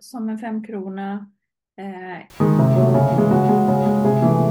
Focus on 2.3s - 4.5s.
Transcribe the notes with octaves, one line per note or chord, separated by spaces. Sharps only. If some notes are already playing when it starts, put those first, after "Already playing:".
D#3 G#3
C3
F#3 A3
C#3
E3
G#3
C#3 F#4
G#3
C#3
G#3
C3 G#4
E3 A3